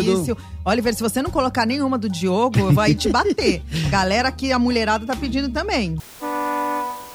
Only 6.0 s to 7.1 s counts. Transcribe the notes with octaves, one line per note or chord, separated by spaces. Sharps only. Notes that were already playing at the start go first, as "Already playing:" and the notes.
B3 D4